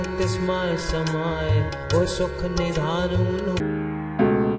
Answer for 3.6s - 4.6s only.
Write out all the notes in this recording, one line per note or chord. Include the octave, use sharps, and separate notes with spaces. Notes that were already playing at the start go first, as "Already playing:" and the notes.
Already playing: D#2 D#3 G#3
C#2 B2 A3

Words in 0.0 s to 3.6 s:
तिस्माय समाए वो सुख निधान